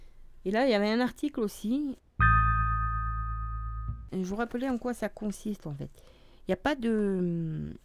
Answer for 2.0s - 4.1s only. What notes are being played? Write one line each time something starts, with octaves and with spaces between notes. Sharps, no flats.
A1 D#6 G6 A6